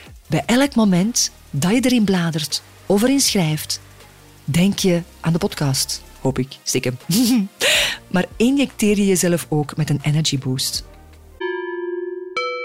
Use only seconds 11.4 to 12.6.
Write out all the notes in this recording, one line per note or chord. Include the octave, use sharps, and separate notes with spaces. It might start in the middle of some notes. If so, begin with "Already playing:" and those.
Already playing: F4 F#4
B4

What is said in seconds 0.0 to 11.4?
Bij elk moment dat je erin bladert of erin schrijft, denk je aan de podcast. Hoop ik, stiekem. maar injecteer je jezelf ook met een energy boost.